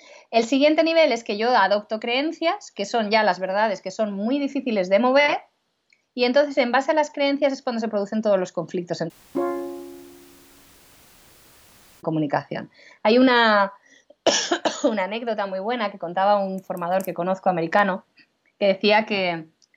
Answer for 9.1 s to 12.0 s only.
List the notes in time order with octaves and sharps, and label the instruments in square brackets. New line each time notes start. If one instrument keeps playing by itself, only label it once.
[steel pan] C#4 F4 C#5